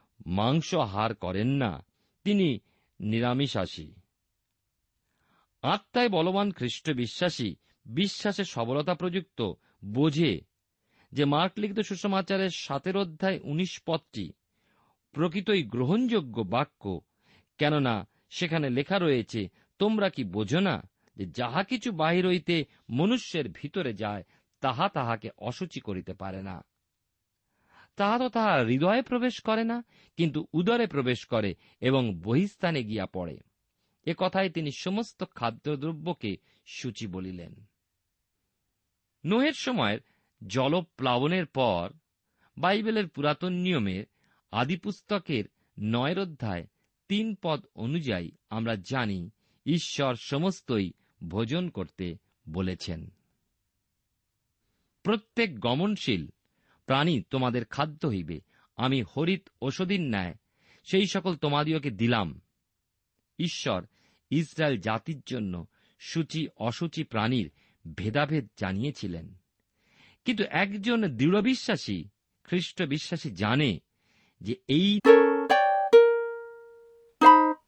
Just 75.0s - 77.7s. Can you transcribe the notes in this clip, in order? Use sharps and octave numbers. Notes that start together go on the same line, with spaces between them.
C#4 A4 A#4 C#5
C#5 D5 G5
A#4
D#4 C5 F5 B5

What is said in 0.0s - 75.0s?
মাংস আহার করেন না, তিনি নিরামিষাসী আত্মায় বলবান খ্রিস্ট বিশ্বাসী বিশ্বাসের সবলতা প্রযুক্ত বোঝে যে মার্ক লিখিত সুসমাচারের সাতের অধ্যায় উনিশ পদটি প্রকৃতই গ্রহণযোগ্য বাক্য, কেননা সেখানে লেখা রয়েছে, তোমরা কি বোঝো না যে যাহা কিছু বাহির হইতে মনুষ্যের ভিতরে যায়, তাহা তাহাকে অসুচি করিতে পারে না। তাহা তো তাহা হৃদয়ে প্রবেশ করে না, কিন্তু উদরে প্রবেশ করে এবং বহিস্থানে গিয়া পড়ে। এ কথায় তিনি সমস্ত খাদ্যদ্রব্যকে সূচি বলিলেন। নোহের সময়ের জলপ্লাবনের পর বাইবেলের পুরাতন নিয়মের আদিপুস্তকের নয়ের অধ্যায় তিন পদ অনুযায়ী আমরা জানি, ঈশ্বর সমস্তই ভোজন করতে বলেছেন। প্রত্যেক গমনশীল প্রাণী তোমাদের খাদ্য হইবে, আমি হরিত ওষুধীর ন্যায় সেই সকল তোমাদিওকে দিলাম। ঈশ্বর ইসরায়েল জাতির জন্য সূচি অসুচি প্রাণীর ভেদাভেদ জানিয়েছিলেন। কিন্তু একজন দৃঢ় বিশ্বাসী, খ্রিস্ট বিশ্বাসী জানে যে এই